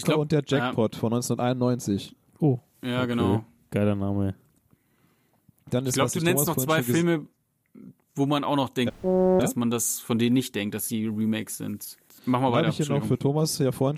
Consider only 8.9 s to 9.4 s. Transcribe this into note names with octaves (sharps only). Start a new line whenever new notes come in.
F#3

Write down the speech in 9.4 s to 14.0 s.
Ja? dass man das von denen nicht denkt, dass sie Remakes sind. Mach mal Dann weiter. habe ich hier noch für. Thomas ja vorhin